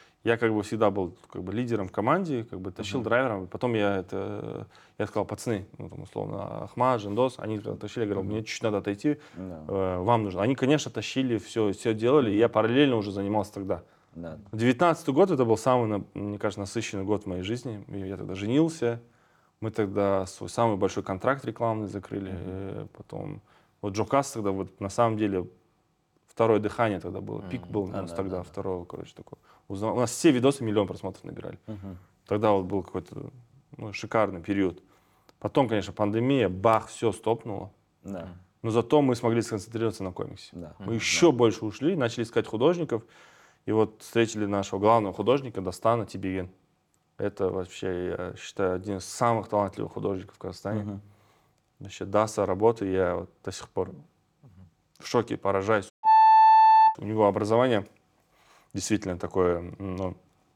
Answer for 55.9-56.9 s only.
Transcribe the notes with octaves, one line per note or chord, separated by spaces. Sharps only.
A5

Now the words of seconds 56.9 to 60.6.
У него образование действительно такое, ну,